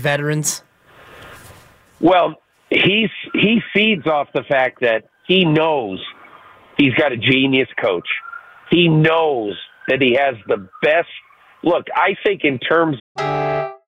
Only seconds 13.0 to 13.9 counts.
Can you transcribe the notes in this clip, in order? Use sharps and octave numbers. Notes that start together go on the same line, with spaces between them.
D3 G4 G#4 E5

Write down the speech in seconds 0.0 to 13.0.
veterans? Well, he's he feeds off the fact that he knows he's got a genius coach. He knows that he has the best. Look, I think in terms